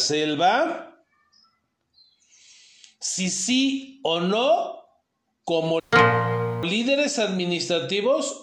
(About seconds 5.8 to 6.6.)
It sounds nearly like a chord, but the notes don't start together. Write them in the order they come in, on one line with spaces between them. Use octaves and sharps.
A#3 F3 A#2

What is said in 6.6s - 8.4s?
líderes administrativos,